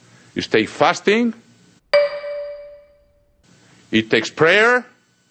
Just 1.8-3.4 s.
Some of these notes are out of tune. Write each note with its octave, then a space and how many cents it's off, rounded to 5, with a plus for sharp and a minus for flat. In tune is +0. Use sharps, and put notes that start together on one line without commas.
D5 -20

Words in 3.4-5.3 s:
It takes prayer.